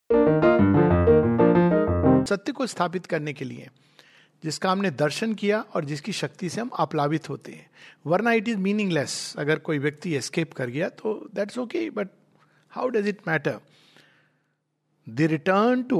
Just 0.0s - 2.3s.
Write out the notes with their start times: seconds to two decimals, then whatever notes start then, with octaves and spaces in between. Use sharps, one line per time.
0.10 A#3 D4
0.26 D#3
0.42 A#3 F4 A#4 D#5
0.59 G2
0.74 D3 F3
0.90 F2
1.07 D#3 A#3
1.23 A#2
1.38 F3 A#3 D4
1.55 F3
1.71 G#3 D#4 A#4
1.87 F2
2.03 C3 D#3 G3 C4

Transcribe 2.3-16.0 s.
सत्य को स्थापित करने के लिए। जिसका हमने दर्शन किया और जिसकी शक्ति से हम आप्लावित होते हैं। वरना इट इज़ मीनिंगलेस अगर कोई व्यक्ति एस्केप कर गया तो that's okay but how does it matter the return to